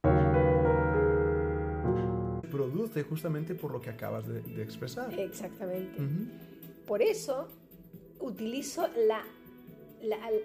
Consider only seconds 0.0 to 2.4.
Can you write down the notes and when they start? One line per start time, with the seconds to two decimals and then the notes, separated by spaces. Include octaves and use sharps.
0.04 D#2 C#3 F#3 C#5
0.34 B4
0.55 B4
0.65 A#4
0.93 G#4
1.84 A#2 F#3